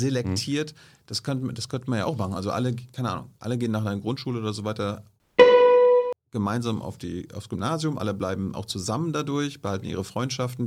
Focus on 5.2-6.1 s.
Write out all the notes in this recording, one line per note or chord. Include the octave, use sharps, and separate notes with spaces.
B4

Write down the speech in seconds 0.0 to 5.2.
selektiert. Mhm. Das, könnte, das könnte man ja auch machen. Also alle, keine Ahnung, alle gehen nach einer Grundschule oder so weiter